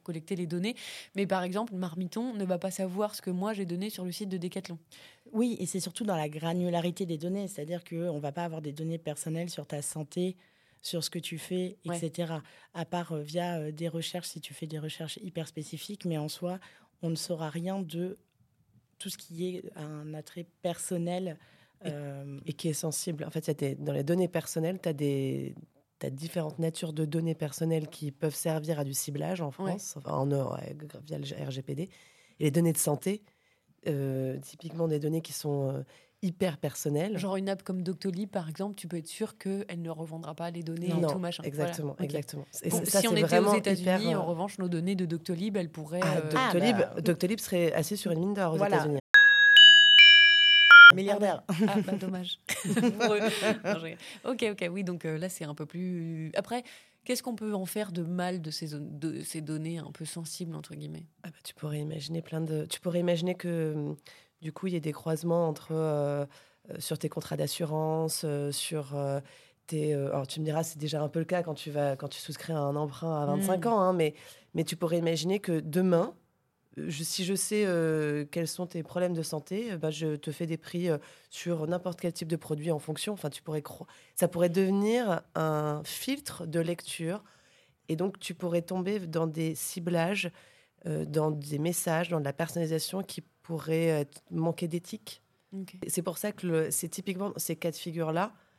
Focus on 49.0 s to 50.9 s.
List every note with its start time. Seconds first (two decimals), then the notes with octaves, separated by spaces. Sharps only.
49.14 G#6
49.57 F#7
49.99 D7
50.71 F6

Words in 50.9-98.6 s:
hein. milliardaire. Ah bah dommage. Non, ok, ok, oui, donc euh, là c'est un peu plus. Après, qu'est-ce qu'on peut en faire de mal de ces, zone- de ces données un peu sensibles, entre guillemets? Ah bah, tu pourrais imaginer plein de. Tu pourrais imaginer que hum, du coup il y ait des croisements entre euh, euh, sur tes contrats d'assurance, euh, sur tes. alors tu me diras c'est déjà un peu le cas quand tu vas quand tu souscris un emprunt à 25 Mm. ans, hein, mais mais tu pourrais imaginer que demain. Je- si je sais euh, quels sont tes problèmes de santé, euh, bah, je te fais des prix euh, sur n'importe quel type de produit en fonction. Enfin, tu pourrais cro- ça pourrait devenir un filtre de lecture, et donc tu pourrais tomber dans des ciblages euh, dans des messages, dans de la personnalisation qui pourrait manquer d'éthique. C'est pour ça que c'est typiquement ces cas de figure-là